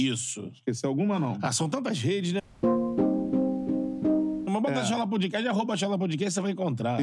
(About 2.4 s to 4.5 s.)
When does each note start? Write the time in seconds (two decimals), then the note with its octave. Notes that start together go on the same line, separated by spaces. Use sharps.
2.63 A#3 F4 C5
2.98 G3 C4 D#4 G4
3.33 G3 C4 D#4 G4
3.67 G3 C4 D#4 G4
4.02 G3 C4 D#4 G4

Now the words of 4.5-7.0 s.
Mas bota É. Charla Podcast, arroba Charla Podcast, você vai encontrar.